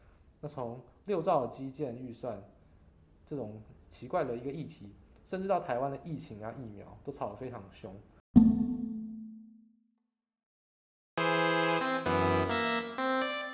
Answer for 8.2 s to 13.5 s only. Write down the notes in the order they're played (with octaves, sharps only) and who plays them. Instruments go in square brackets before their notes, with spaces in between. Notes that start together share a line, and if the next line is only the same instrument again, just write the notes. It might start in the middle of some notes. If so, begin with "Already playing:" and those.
[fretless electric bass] A3 B3
[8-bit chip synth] E3 G#4 C5
C4
F#2 E3 B3
A#3 E5 A#6
C4
D5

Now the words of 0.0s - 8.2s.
那从六兆的基建预算这种奇怪的一个议题，甚至到台湾的疫情啊、疫苗都吵得非常凶。